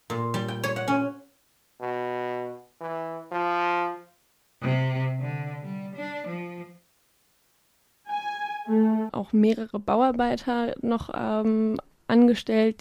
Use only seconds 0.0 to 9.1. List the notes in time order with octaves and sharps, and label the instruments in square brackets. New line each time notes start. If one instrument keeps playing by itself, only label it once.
[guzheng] A#2
G3
G5
C#5
F#5
C#4
[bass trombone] B2
E3
F3
[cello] C3
D3
G3
D4
F3
[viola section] G#5
A3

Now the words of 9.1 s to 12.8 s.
auch mehrere Bauarbeiter noch ähm, angestellt,